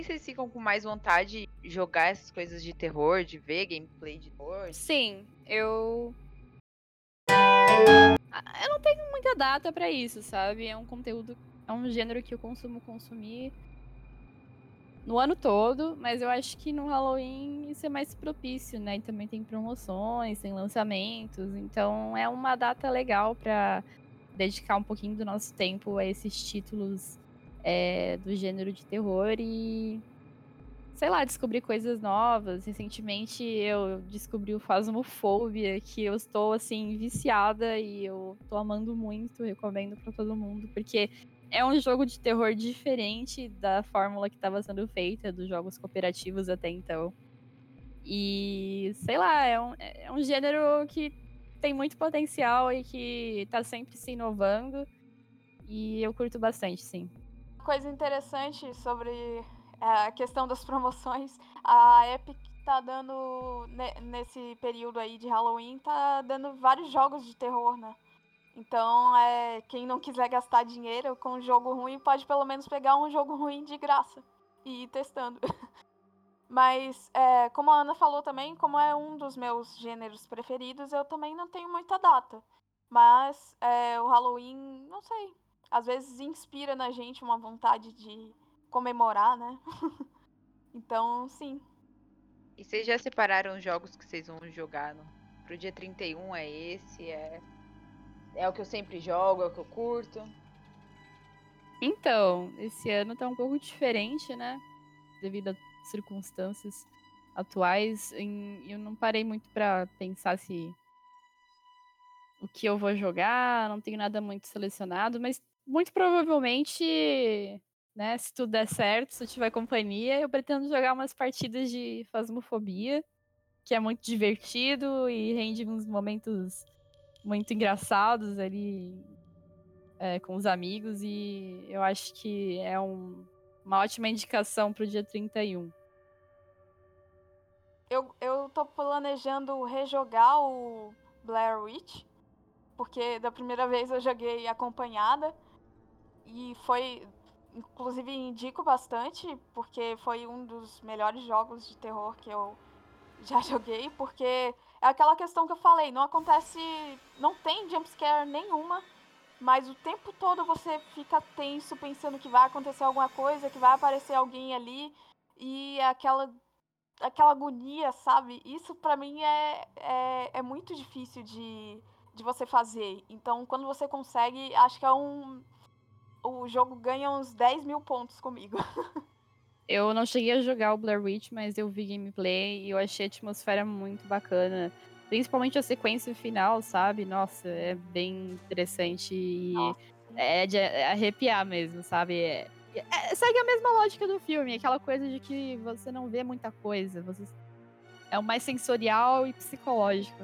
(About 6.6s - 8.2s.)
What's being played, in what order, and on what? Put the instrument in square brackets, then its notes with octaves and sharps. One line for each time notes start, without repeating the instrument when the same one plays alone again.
[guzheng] G3 [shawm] B4
[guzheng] A3
[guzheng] F#2 [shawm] G#5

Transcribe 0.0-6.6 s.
vocês ficam com mais vontade de jogar essas coisas de terror, de ver gameplay de terror? Sim, eu.